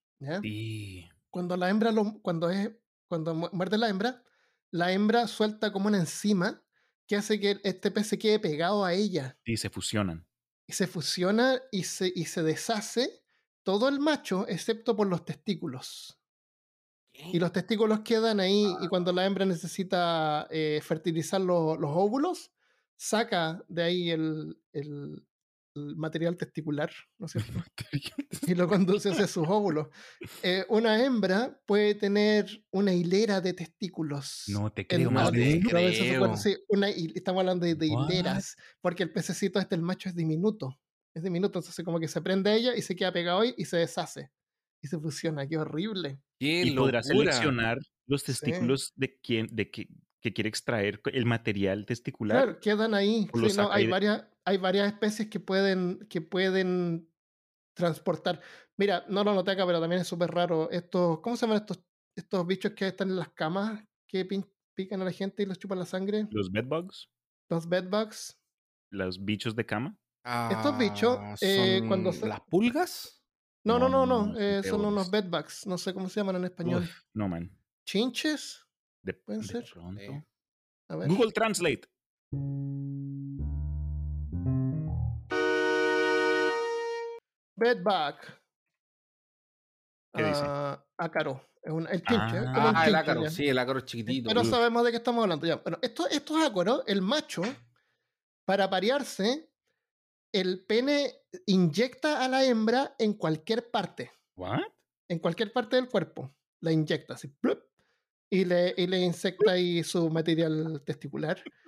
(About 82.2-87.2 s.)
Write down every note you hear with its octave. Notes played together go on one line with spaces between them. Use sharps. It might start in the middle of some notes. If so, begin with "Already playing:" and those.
C#3
D2
F2
C3
D#3
D#1
D#4 F#4 A#4